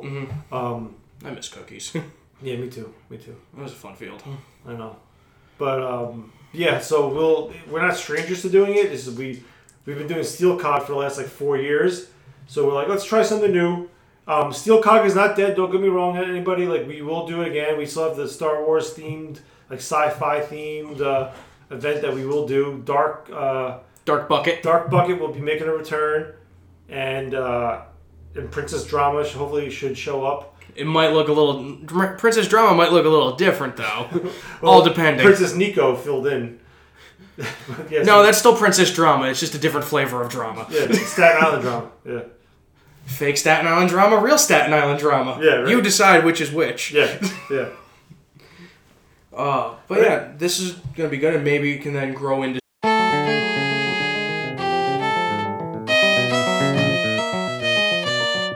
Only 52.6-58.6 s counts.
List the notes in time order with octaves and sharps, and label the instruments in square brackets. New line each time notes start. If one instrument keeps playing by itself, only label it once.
[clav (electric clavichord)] A3 [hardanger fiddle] A4
[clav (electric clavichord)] F#3
D3
[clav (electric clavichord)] A3 [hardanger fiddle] G#4
[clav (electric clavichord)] F#3
C#3
A3
F#3
D3
G#3
D#3
C3
[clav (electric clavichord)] F2 [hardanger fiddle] G4
[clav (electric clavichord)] F3
C#3
[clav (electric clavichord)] G#3 [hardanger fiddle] A4
[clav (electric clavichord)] F3
G#2
G3
E3
A2
[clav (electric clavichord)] C4 [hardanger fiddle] D#5
[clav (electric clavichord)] G3
B2
[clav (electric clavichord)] B3 [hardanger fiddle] E5
[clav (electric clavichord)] F#3
C#3
[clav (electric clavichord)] A#1 [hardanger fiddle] D#5
[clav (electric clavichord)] F3
A2
[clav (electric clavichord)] A#3 [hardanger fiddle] E5
[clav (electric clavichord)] F#3
B2
[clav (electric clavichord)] A#2 [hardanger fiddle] D#5
[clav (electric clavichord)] G#3
F3
[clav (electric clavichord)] B2 [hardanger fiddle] D5
[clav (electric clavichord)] A#3
F#3